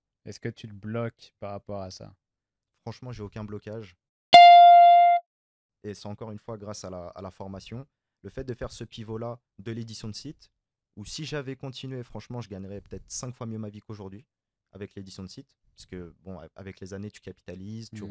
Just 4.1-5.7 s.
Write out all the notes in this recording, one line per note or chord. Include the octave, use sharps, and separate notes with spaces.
F5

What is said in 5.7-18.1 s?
Et c'est encore une fois grâce à la, à la formation. Le fait de faire ce pivot-là de l'édition de site, où si j'avais continué, franchement, je gagnerais peut-être 5 fois mieux ma vie qu'aujourd'hui avec l'édition de site. Parce que, bon, avec les années, tu capitalises, tu mmh.